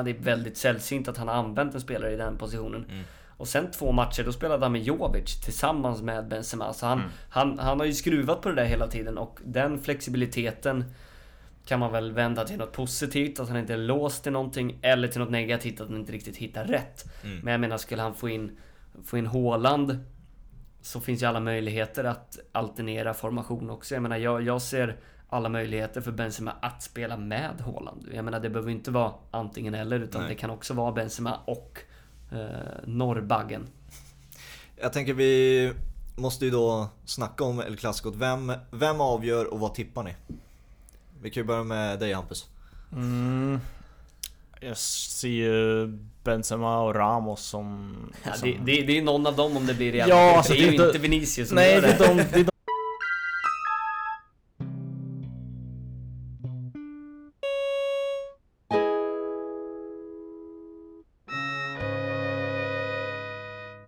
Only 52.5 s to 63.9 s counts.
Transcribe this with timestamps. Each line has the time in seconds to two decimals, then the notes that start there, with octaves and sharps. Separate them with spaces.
52.68 A4 B5
53.01 F6 G6 B6
53.44 D#6 E6
53.65 A5 G#6
54.60 C3 E3 G3
55.23 B1
56.44 B2
56.75 D4
57.43 C#5
58.71 E4 G#4 B4 D#5 G#5
61.30 C#3 E6 A#6
61.80 G#2 B4 C5 D#5